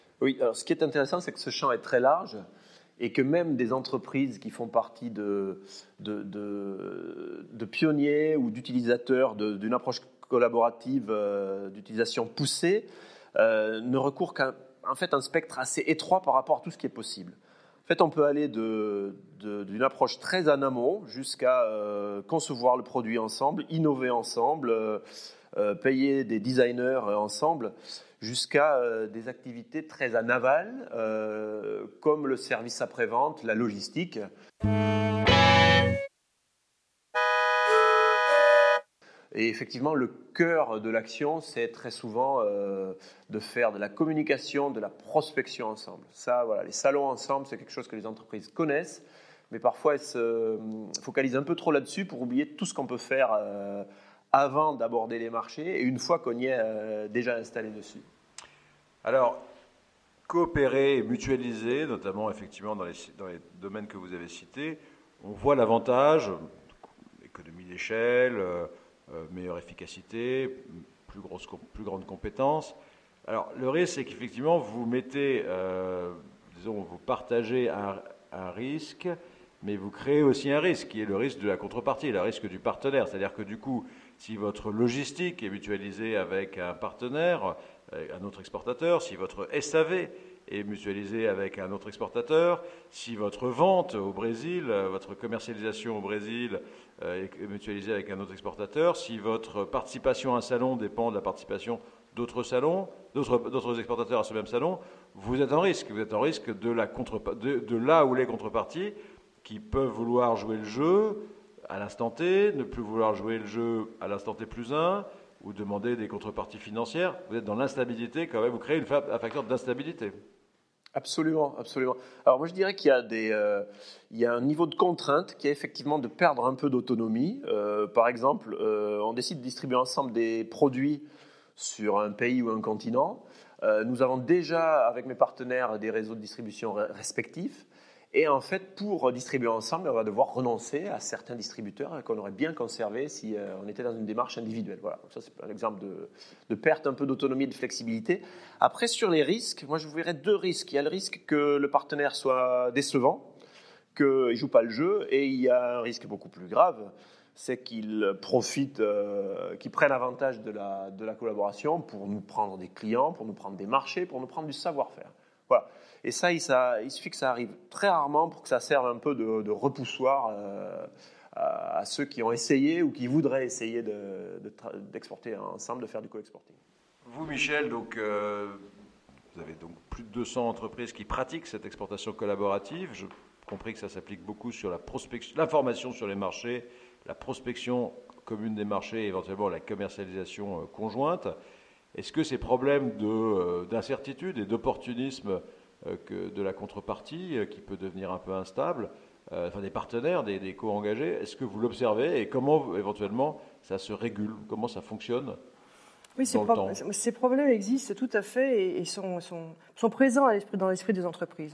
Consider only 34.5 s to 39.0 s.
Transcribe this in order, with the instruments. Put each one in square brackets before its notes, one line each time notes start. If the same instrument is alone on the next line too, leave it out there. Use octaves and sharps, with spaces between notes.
[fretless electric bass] G#2 [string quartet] A3
[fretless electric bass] F#2 A#2 [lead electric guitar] B4 G#5 [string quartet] C#5
[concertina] B4 D#5 G#5
[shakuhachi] A4
D5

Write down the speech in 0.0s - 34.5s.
Oui, alors ce qui est intéressant, c'est que ce champ est très large et que même des entreprises qui font partie de, de, pionniers ou d'utilisateurs d'une approche collaborative euh, d'utilisation poussée euh, ne recourent qu'à fait, un spectre assez étroit par rapport à tout ce qui est possible. En fait, on peut aller d'une approche très en amont jusqu'à euh, concevoir le produit ensemble, innover ensemble, payer des designers ensemble, jusqu'à des activités très en aval, comme le service après-vente, la logistique.